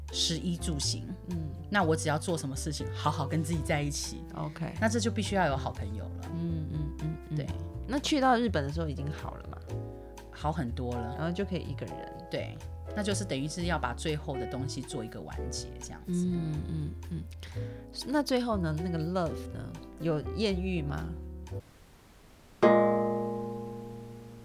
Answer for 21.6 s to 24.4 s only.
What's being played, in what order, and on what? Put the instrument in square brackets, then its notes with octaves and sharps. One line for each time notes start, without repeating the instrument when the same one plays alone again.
[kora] A#2 G#3